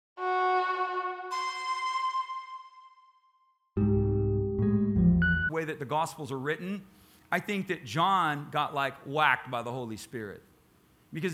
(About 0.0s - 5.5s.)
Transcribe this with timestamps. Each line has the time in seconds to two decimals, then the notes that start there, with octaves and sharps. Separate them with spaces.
0.19 F#4
1.31 C6
3.77 C2 G#2 G4
4.59 A2 G#3
4.96 G#1 E2 F3
5.22 F#6